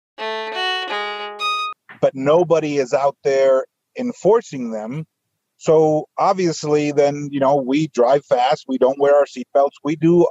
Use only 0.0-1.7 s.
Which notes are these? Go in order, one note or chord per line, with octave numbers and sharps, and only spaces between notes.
A3
F#4
G#3
D#6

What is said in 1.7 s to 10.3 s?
but nobody is out there enforcing them. So obviously, then you know we drive fast, we don't wear our seatbelts, we do